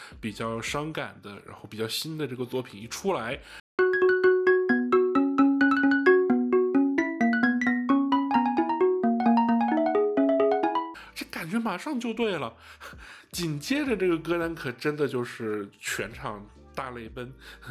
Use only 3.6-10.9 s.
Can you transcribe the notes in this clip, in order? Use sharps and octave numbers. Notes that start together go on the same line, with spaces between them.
F#4 F#6
G#6
F#4
F#6
F#4 F#6
F#4 G#6
B3 G#6
F#4 E6
C#4 E6
C#4 E6
C#4 F#6
E6
F#6
C#4
F#6
F#4 G#6
B3
F#4
C#4
E4 B6
A#3 B6
F#6
B3 G#6
B6
B3 A#6
C#4 C#6
C#4 B5
G#5
B3 A#5
G#5
E4 G#5
A#5
F#4
A#3
F#5
A#3 G#5
A#5
A#3 A#5
G#5
D#4 F#5
E5
F#5
G#4
C#4 E5
E5
G#4 E5
F#5
E4 G#5
B5